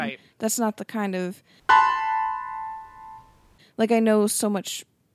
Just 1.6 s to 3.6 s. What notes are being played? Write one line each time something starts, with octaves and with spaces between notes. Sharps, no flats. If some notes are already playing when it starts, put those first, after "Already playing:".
A5 B5 C6 F#6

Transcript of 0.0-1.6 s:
Right. That's not the kind of